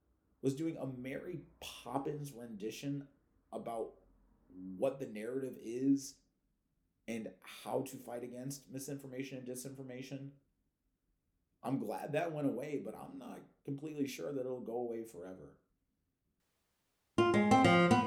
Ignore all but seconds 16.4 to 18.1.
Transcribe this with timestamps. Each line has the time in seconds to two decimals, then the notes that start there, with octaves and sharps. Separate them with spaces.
17.18 F4
17.34 G#3
17.51 C4
17.64 F3
17.91 B3